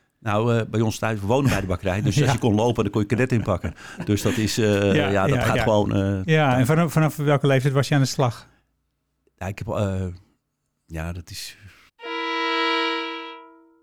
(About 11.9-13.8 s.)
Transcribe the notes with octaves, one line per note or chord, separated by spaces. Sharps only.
E4 A#4